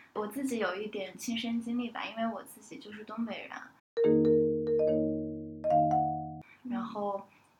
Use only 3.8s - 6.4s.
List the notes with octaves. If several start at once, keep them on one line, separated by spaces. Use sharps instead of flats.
A#4
F2 D#3 A#3 D#4 G#4
A#4
A#4
D#5
F2 D#3 A#3 D#4 C#5
D#5
F2 D#3 A#3 D#4 F5
F#5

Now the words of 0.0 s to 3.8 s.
我自己有一点亲身经历吧，因为我自己就是东北人，